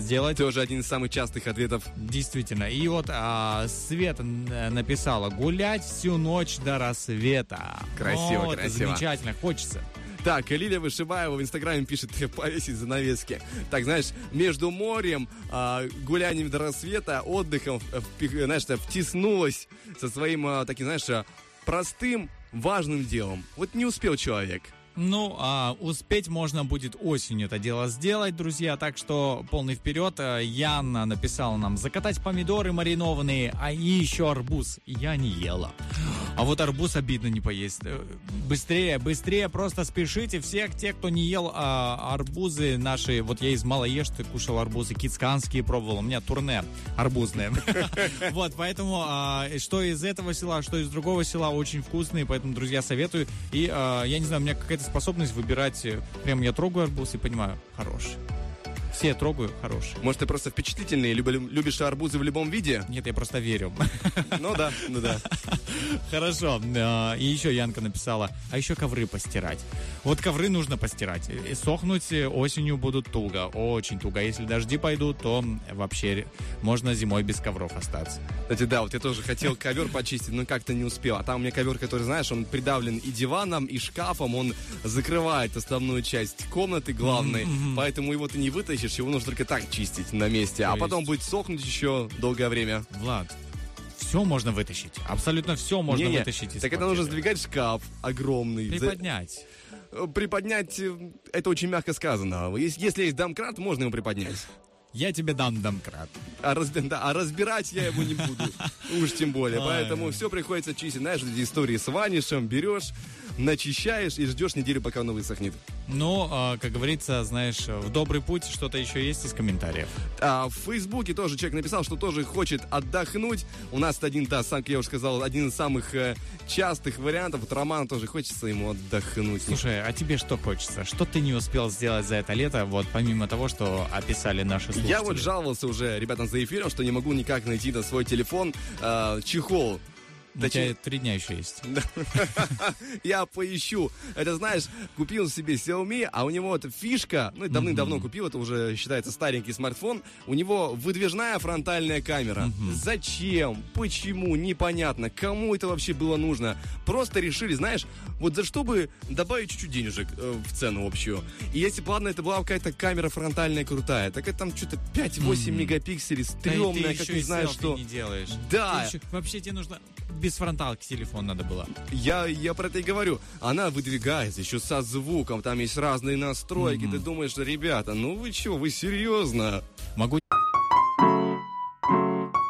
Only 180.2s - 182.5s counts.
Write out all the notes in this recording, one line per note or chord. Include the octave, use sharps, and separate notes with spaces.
D#6
C#6
B5
C6
C#3 F#3 A3 B5
B5
C#3 F#3 A3 C6
C#6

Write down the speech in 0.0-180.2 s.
сделать. Тоже один из самых частых ответов. Действительно. И вот а, Света написала гулять всю ночь до рассвета. Красиво, красиво. замечательно, хочется. Так, Лилия Вышибаева в Инстаграме пишет повесить занавески. Так, знаешь, между морем, а, гулянием до рассвета, отдыхом, знаешь, втиснулась со своим а, таким, знаешь, а, простым, важным делом. Вот не успел человек. Ну, а успеть можно будет осенью это дело сделать, друзья, так что полный вперед. Яна написала нам закатать помидоры маринованные, а еще арбуз. Я не ела. А вот арбуз обидно не поесть. Э, Быстрее, быстрее, просто спешите. Всех тех, кто не ел а, арбузы наши, вот я из Малоежты кушал арбузы, кицканские пробовал, у меня турне арбузное. Вот, поэтому а, что из этого села, что из другого села очень вкусные, поэтому, друзья, советую. И а, я не знаю, у меня какая-то способность выбирать, э, прям я трогаю арбуз и понимаю, хороший. Все трогаю, хороший. Может, ты просто впечатлительный, либо любишь арбузы в любом виде? Нет, я просто верю. Ну да, ну да. Хорошо. Э, И еще Янка написала, а еще ковры постирать. Вот ковры нужно постирать. И сохнуть осенью будут туго, очень туго. А Если дожди пойдут, то вообще можно зимой без ковров остаться. Кстати, да, вот я тоже хотел ковер почистить, но как-то не успел. А там у меня ковер, который, знаешь, он придавлен и диваном, и шкафом, он закрывает основную часть комнаты главной, поэтому его ты не вытащишь, его нужно только так чистить на месте, а То потом есть- будет сохнуть еще долгое время. Влад, все можно вытащить. Абсолютно все можно Не-не, вытащить из Так это нужно квартиры. сдвигать шкаф огромный. за- Приподнять. э, Приподнять, э, это очень мягко сказано. Если есть домкрат, можно его приподнять. Я тебе дам домкрат. А, разби- да, а разбирать я его не буду. Уж тем более. Поэтому все приходится чистить. Знаешь, эти истории с ванишем берешь, начищаешь и ждешь неделю, пока оно высохнет. Ну, а, как говорится, знаешь, в добрый путь что-то еще есть из комментариев. А в Фейсбуке тоже человек написал, что тоже хочет отдохнуть. У нас один, да, сам, я уже сказал, один из самых э, частых вариантов. Вот Роману тоже хочется ему отдохнуть. Слушай, а тебе что хочется? Что ты не успел сделать за это лето, вот помимо того, что описали наши слушатели? Я вот жаловался уже ребятам за эфиром, что не могу никак найти на свой телефон э, чехол. У Точнее- тебя три дня еще есть. Да. Я поищу. Это, знаешь, купил себе Xiaomi, а у него вот фишка, ну, давным-давно купил, это уже считается старенький смартфон, у него выдвижная фронтальная камера. Зачем? Почему? Непонятно. Кому это вообще было нужно? Просто решили, знаешь, вот за что бы добавить чуть-чуть денежек э, в цену общую. И если бы, ладно, это была какая-то камера фронтальная крутая, так это там что-то 5-8 мегапикселей, Да стрёмная, как не селфи что... не делаешь. Да. Вообще тебе нужно без фронталки телефон надо было. Я, я про это и говорю. Она выдвигается еще со звуком, там есть разные настройки. Ты думаешь, ребята, ну вы что, вы серьезно? Могу